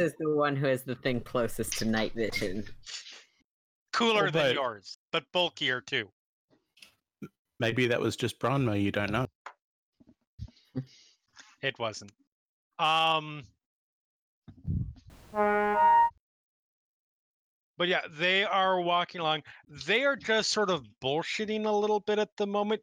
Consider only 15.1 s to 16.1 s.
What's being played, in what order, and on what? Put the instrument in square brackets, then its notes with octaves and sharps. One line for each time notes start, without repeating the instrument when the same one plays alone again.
[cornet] G#3
A#5